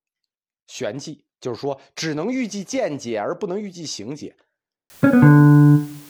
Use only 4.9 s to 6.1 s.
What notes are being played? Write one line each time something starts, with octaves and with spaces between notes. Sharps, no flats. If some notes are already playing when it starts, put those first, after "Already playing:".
C#4
B3
D3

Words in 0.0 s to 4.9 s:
玄机，就是说只能预计见解而不能预计行解，